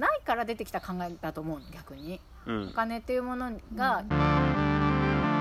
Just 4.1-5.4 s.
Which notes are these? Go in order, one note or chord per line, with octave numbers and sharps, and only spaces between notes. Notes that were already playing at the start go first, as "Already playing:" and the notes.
Already playing: D2 D3 F3
A4 D5
C4
D2 D3 G3 D4
D4
C4
G4
F4
D3 F3 A3 D4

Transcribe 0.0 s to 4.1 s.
ないから出てきた考えだと思うの逆に。うん。お金っていうものがうん。